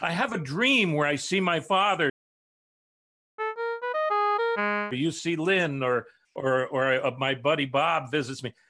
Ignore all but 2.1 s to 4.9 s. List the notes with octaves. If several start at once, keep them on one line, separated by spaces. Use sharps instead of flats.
A4
A#4
B4
D#5
G#4
A#4
G#3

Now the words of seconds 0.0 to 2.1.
I have a dream where I see my father.